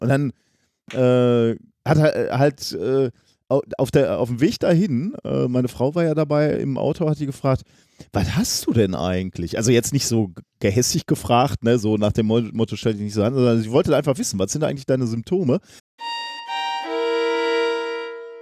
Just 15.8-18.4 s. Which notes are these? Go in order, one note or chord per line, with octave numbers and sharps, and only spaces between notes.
A#5
G5 A#5
E4 A#4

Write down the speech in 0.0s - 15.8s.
Und dann äh, hat er halt äh, auf, der, auf dem Weg dahin, äh, meine Frau war ja dabei im Auto, hat die gefragt, was hast du denn eigentlich? Also jetzt nicht so gehässig gefragt, ne, so nach dem Mo- Motto stell dich nicht so an, sondern sie wollte einfach wissen, was sind eigentlich deine Symptome?